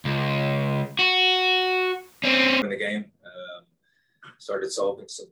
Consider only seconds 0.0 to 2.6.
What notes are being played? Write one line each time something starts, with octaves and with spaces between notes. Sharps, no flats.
C#2
F#4
C4 C#4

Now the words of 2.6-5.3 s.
in the game. Um, started solving some